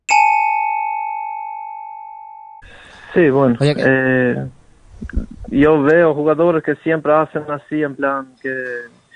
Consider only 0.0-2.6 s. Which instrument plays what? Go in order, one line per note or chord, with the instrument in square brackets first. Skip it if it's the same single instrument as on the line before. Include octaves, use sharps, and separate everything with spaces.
[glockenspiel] G#5 A5 C#7 D#7 E7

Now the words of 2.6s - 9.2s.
Sí, bueno. eh, yo veo jugadores que siempre hacen así, en plan que,